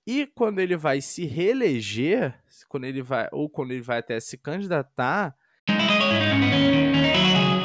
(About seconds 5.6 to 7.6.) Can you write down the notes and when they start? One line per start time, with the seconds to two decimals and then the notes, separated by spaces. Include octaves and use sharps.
5.69 G#3 D#4
5.79 E4
5.89 G#3 D#5
6.01 C#5
6.11 G#2 E4
6.21 D#4
6.31 G#2 C#4
6.42 B3
6.52 D#2 C#4
6.73 D#3
6.93 D#2 C#4
7.04 D#4
7.14 F#3 E4
7.25 F#4
7.34 C#2 G#4